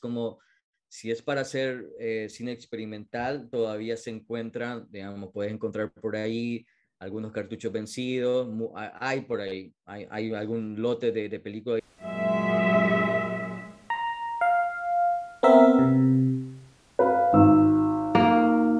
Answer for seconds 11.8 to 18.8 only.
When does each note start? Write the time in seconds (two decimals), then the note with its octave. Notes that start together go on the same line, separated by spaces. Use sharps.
12.00 F#2 A#2 G#3 E5
13.90 A#5
14.41 F5
15.43 B3 C4 A#4 E5
15.79 C3
16.99 B4 F5
17.33 G#1 E6
18.15 A#3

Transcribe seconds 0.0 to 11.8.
como si es para hacer eh, cine experimental, todavía se encuentran, digamos, puedes encontrar por ahí algunos cartuchos vencidos, hay por ahí, hay, hay algún lote de, de películas